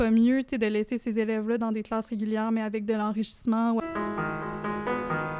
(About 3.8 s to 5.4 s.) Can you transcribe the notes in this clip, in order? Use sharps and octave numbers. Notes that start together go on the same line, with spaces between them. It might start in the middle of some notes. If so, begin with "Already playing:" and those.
Already playing: E4
G#3
D#3
G#3
G#3
B3
D#3